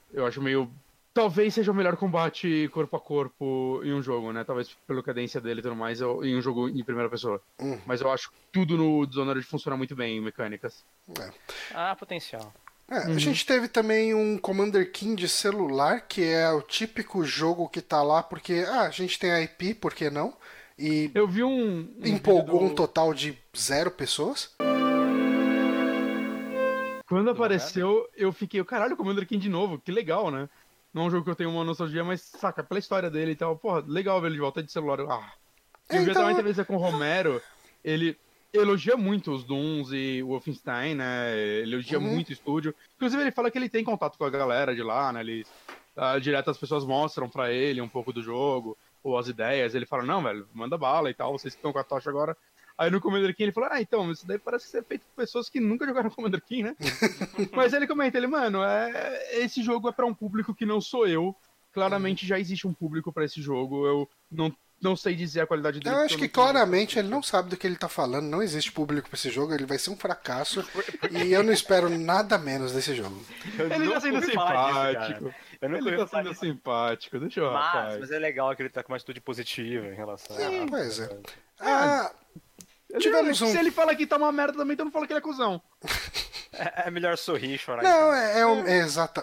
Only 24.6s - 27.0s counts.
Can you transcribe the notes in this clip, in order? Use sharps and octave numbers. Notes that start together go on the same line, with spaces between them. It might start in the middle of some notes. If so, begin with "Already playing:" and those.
Already playing: E3 A3 C4 D5
C#5
C5